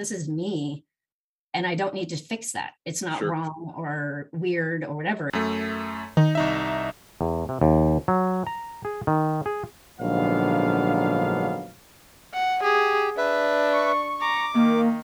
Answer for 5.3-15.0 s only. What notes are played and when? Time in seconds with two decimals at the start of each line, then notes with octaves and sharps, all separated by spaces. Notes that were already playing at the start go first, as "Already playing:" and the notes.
5.33 F#2 A3
6.17 D#3 D#4
6.35 C2 D#4 E5
7.21 E2
7.49 C3
7.61 D#2
8.08 F#3
8.47 A#5
8.85 G#4
9.07 D#3
9.46 G#4
10.00 A#1 G#2 D3 F#3 B3 F5
12.34 F#5
12.63 G4 G#4
13.17 D4 B4 E5
13.72 C#6
14.21 A#5 D6
14.55 D#3 A#3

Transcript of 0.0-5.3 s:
This is me. And I don't need to fix that. It's not sure. wrong or weird or whatever.